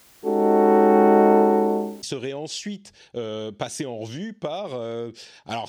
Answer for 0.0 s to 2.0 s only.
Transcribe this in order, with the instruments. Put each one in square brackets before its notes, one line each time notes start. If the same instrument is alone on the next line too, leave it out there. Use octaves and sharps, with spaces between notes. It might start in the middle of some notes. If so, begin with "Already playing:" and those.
[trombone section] G#3 C#4 D#4 F#4 G4 A4